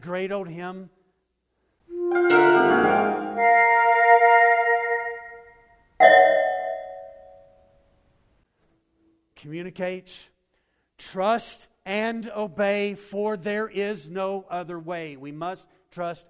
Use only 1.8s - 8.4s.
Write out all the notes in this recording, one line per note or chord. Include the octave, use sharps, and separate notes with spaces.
F4
F5 G5
D3 A#4 E5 F#5
G#1 G4
A#1 F#4 G#4 F5
G#2 G5
A#4 F5
C#5 D#5 E5 F#5